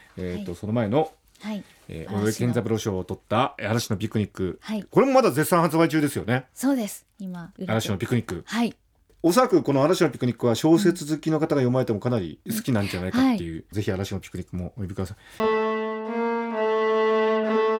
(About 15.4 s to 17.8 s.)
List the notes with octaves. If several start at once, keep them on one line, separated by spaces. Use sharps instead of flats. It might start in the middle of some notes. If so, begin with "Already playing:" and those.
Already playing: A3
A#3
A3
A3